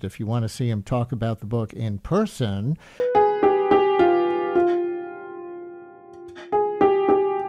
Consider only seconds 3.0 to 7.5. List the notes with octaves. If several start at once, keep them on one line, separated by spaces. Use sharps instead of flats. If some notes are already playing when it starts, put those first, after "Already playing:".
Already playing: B4
G#4
G4
G4
F4
F4
G#4
G4
G4